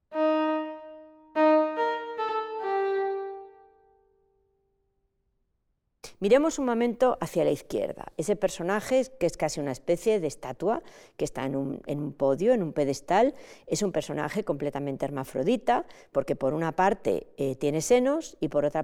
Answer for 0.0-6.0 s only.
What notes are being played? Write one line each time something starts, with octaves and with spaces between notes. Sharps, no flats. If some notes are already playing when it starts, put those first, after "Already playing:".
D#4
D#4
A#4
A4
G4